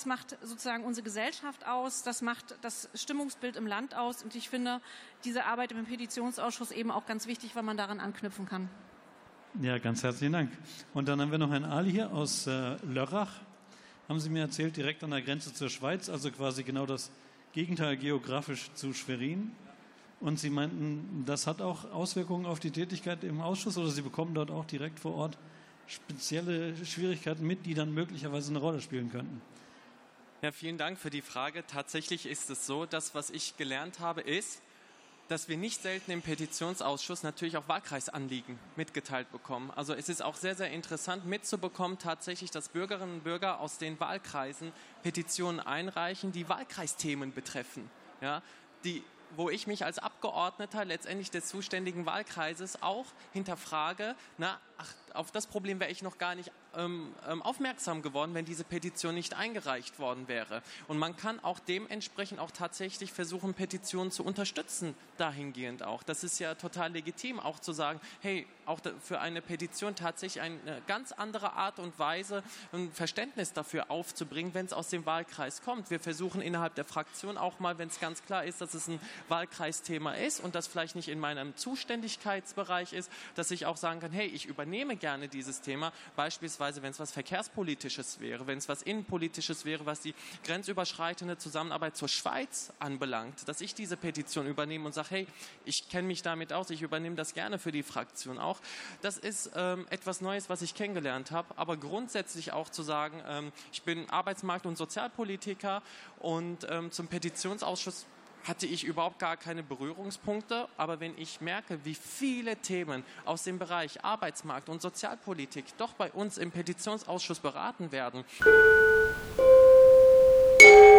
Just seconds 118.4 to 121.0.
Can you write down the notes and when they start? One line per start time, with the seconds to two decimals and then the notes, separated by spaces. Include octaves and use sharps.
118.42 A4 F#6
119.39 C5
120.60 G#4 D5 G5 C#7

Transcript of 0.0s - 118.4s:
macht sozusagen unsere Gesellschaft aus, das macht das Stimmungsbild im Land aus. Und ich finde diese Arbeit im Petitionsausschuss eben auch ganz wichtig, weil man daran anknüpfen kann. Ja, ganz herzlichen Dank. Und dann haben wir noch Herrn Ali hier aus äh, Lörrach haben Sie mir erzählt, direkt an der Grenze zur Schweiz, also quasi genau das Gegenteil geografisch zu Schwerin. Und Sie meinten, das hat auch Auswirkungen auf die Tätigkeit im Ausschuss oder Sie bekommen dort auch direkt vor Ort spezielle Schwierigkeiten mit, die dann möglicherweise eine Rolle spielen könnten. Ja, vielen Dank für die Frage. Tatsächlich ist es so, dass was ich gelernt habe, ist, dass wir nicht selten im Petitionsausschuss natürlich auch Wahlkreisanliegen mitgeteilt bekommen. Also es ist auch sehr, sehr interessant mitzubekommen tatsächlich, dass Bürgerinnen und Bürger aus den Wahlkreisen Petitionen einreichen, die Wahlkreisthemen betreffen. Ja, die wo ich mich als Abgeordneter letztendlich des zuständigen Wahlkreises auch hinterfrage, na, ach, auf das Problem wäre ich noch gar nicht ähm, ähm, aufmerksam geworden, wenn diese Petition nicht eingereicht worden wäre. Und man kann auch dementsprechend auch tatsächlich versuchen, Petitionen zu unterstützen, dahingehend auch. Das ist ja total legitim, auch zu sagen, hey, auch für eine Petition tatsächlich eine ganz andere Art und Weise ein Verständnis dafür aufzubringen, wenn es aus dem Wahlkreis kommt. Wir versuchen innerhalb der Fraktion auch mal, wenn es ganz klar ist, dass es ein Wahlkreisthema ist und das vielleicht nicht in meinem Zuständigkeitsbereich ist, dass ich auch sagen kann, hey, ich übernehme gerne dieses Thema, beispielsweise wenn es was Verkehrspolitisches wäre, wenn es was Innenpolitisches wäre, was die grenzüberschreitende Zusammenarbeit zur Schweiz anbelangt, dass ich diese Petition übernehme und sage, hey, ich kenne mich damit aus, ich übernehme das gerne für die Fraktion auch. Das ist ähm, etwas Neues, was ich kennengelernt habe, aber grundsätzlich auch zu sagen, ähm, ich bin Arbeitsmarkt- und Sozialpolitiker und ähm, zum Petitionsausschuss hatte ich überhaupt gar keine Berührungspunkte. Aber wenn ich merke, wie viele Themen aus dem Bereich Arbeitsmarkt und Sozialpolitik doch bei uns im Petitionsausschuss beraten werden